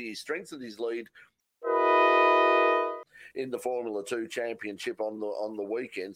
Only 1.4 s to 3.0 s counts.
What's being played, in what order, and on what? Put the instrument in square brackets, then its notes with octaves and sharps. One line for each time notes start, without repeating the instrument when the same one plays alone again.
[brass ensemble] E4 F#4 G#4 A#4 B4 D#5